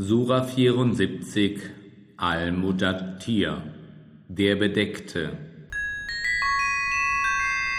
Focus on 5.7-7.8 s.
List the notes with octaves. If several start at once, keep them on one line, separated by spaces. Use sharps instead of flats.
G#6
A#6
B6
C#6
D#7
E7
G6
C7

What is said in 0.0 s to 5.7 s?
Sura 74 Al-Mudatir Der Bedeckte